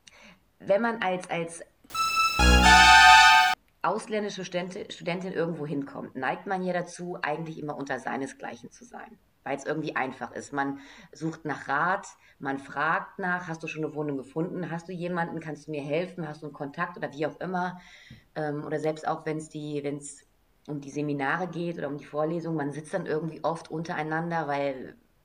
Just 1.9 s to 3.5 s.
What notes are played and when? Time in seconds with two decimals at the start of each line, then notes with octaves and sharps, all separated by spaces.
1.94 E6
2.39 B1 G#5 F6
2.63 F#5 G5 A5 D#6 G6 A6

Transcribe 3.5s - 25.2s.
ausländische Studentin, Studentin irgendwo hinkommt, neigt man ja dazu, eigentlich immer unter seinesgleichen zu sein weil es irgendwie einfach ist. Man sucht nach Rat, man fragt nach, hast du schon eine Wohnung gefunden, hast du jemanden, kannst du mir helfen, hast du einen Kontakt oder wie auch immer. Ähm, oder selbst auch, wenn es die, wenn es um die Seminare geht oder um die Vorlesung, man sitzt dann irgendwie oft untereinander, weil